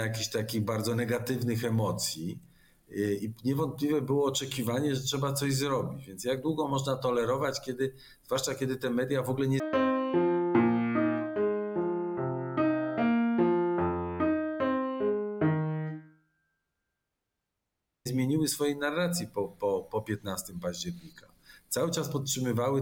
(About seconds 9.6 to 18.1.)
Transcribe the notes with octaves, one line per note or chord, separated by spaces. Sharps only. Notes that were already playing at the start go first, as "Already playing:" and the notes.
Already playing: D#4
C4
F3
A#2
D#4
G#3
F3
C3
D#4
A#3
F3
F2
D#4
C4
G#3
D#3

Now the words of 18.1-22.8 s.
zmieniły swojej narracji po, po, po 15 października? Cały czas podtrzymywały